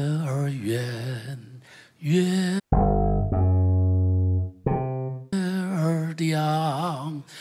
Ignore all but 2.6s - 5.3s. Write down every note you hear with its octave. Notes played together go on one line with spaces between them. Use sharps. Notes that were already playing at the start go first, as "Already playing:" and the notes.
G1
F#2
C3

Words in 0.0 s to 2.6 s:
儿圆，月